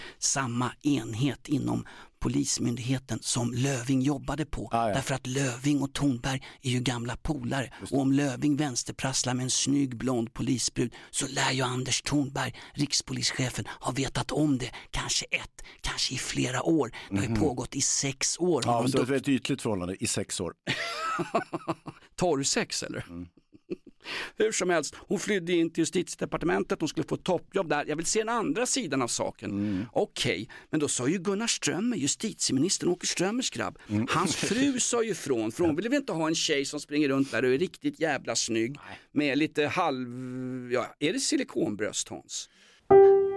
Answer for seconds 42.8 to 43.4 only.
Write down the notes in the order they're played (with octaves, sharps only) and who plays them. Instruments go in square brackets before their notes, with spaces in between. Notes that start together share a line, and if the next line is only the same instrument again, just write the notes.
[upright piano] G4